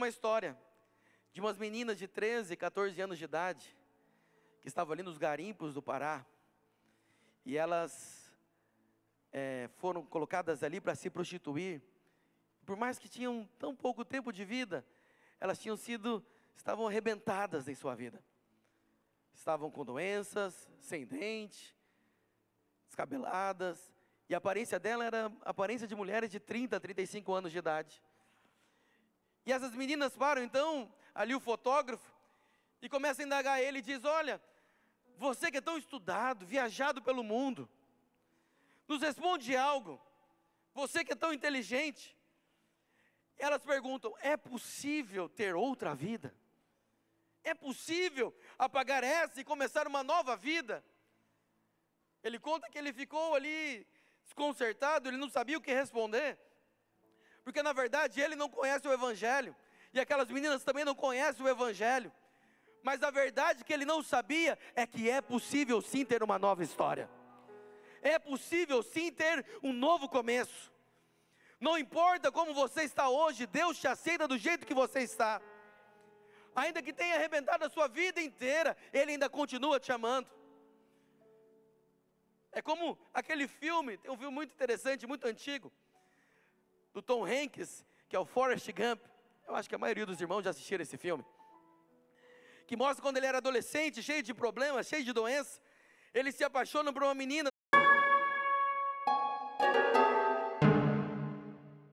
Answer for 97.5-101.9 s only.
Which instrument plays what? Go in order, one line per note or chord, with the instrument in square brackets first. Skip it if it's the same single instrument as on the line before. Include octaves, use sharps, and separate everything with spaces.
[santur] C#5
[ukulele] G#5
F#4 C#5 D5 G#5
G4 A#4 C#5
G4 G#4 E5 A5
[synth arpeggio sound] D3 G#3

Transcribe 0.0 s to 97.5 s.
uma história de umas meninas de 13, 14 anos de idade, que estavam ali nos garimpos do Pará, e elas é, foram colocadas ali para se prostituir. Por mais que tinham tão pouco tempo de vida, elas tinham sido, estavam arrebentadas em sua vida. Estavam com doenças, sem dente, descabeladas, e a aparência dela era a aparência de mulheres de 30, 35 anos de idade. E essas meninas param então, ali o fotógrafo, e começa a indagar ele e diz: Olha, você que é tão estudado, viajado pelo mundo, nos responde algo. Você que é tão inteligente. Elas perguntam: é possível ter outra vida? É possível apagar essa e começar uma nova vida? Ele conta que ele ficou ali desconcertado, ele não sabia o que responder, porque na verdade ele não conhece o Evangelho, e aquelas meninas também não conhecem o Evangelho, mas a verdade que ele não sabia é que é possível sim ter uma nova história, é possível sim ter um novo começo, não importa como você está hoje, Deus te aceita do jeito que você está, ainda que tenha arrebentado a sua vida inteira, Ele ainda continua te amando. É como aquele filme, tem um filme muito interessante, muito antigo, do Tom Hanks, que é o Forrest Gump. Eu acho que a maioria dos irmãos já assistiram esse filme. Que mostra quando ele era adolescente, cheio de problemas, cheio de doenças. Ele se apaixona por uma menina